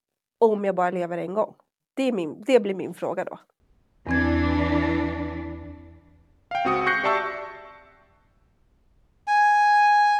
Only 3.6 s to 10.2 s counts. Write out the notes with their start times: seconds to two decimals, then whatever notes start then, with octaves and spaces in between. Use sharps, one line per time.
4.07 E2 E3 C4 D4 G#6
6.51 F5 G5
6.64 C#2 C4 F#4 D#6 C#7
6.86 C#6 F#6 G6 A#6 C7 C#7
7.03 G4 D5 E5 A5 C#6 E6
9.27 G#5